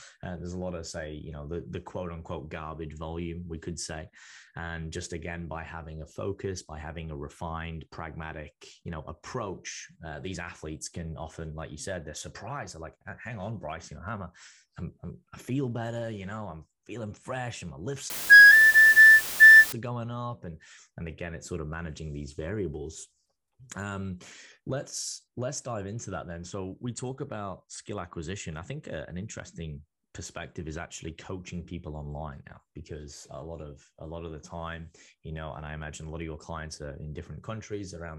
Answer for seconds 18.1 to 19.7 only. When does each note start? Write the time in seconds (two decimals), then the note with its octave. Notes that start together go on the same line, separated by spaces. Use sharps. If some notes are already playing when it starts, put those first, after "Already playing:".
18.30 G#6
18.51 A6
18.74 A6
18.95 A6
19.40 A6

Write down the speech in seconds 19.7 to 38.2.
are going up. And and again it's sort of managing these variables. Um, let's let's dive into that then. So we talk about skill acquisition. I think a, uh, an interesting perspective is actually coaching people online now because a lot of a lot of the time you know and i imagine a lot of your clients are in different countries around